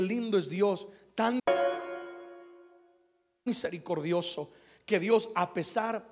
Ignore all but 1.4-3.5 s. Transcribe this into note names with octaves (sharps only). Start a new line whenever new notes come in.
F4 F#4 C#5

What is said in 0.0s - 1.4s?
lindo es Dios, tan